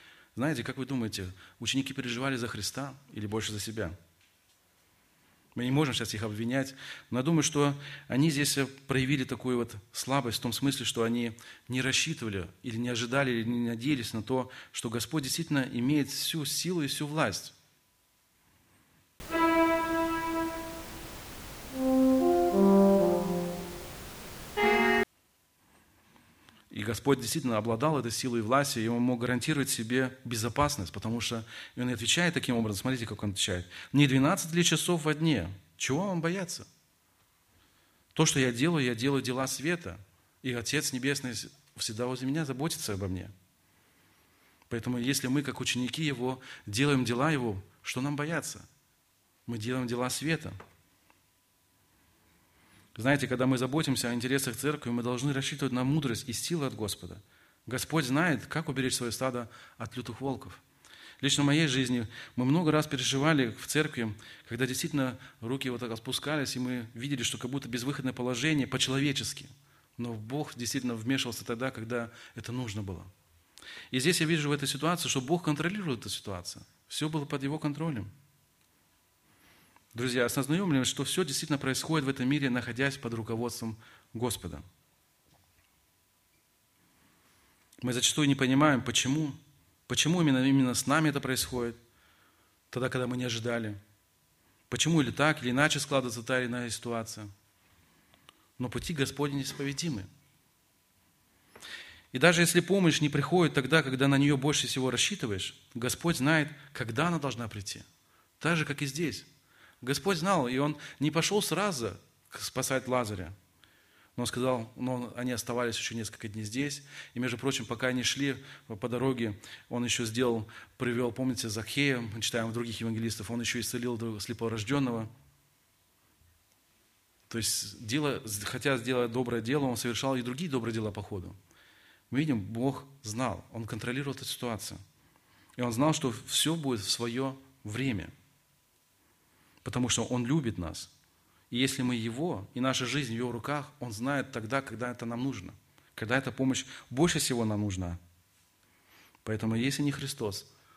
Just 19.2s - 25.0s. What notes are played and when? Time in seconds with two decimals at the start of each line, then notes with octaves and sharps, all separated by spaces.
19.31 E4
19.77 E4
21.73 C4
22.21 F4
22.52 G3
23.00 F3
24.57 A#3 F#4 G#4